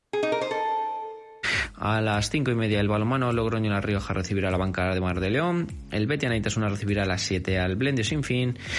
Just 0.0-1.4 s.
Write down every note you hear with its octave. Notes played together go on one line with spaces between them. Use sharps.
G#4
D#4
A#4
C5
A4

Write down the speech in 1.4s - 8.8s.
a las 5 y media el balomano Logroño La Rioja recibirá la banca de Mar de León, el Betia una recibirá a las 7 al Blendio Sin Fin,